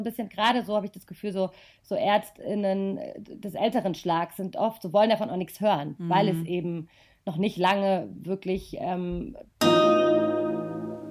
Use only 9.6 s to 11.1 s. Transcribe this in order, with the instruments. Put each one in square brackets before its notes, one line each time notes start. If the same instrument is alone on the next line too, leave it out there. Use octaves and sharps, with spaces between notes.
[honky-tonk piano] A1 E3 F4 [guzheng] D#4